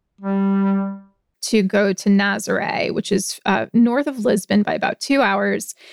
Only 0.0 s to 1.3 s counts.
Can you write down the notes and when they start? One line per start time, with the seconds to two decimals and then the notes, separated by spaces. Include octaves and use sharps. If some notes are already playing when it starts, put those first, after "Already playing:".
0.21 G3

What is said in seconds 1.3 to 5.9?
to go to Nazaré, which is uh, north of Lisbon by about 2 hours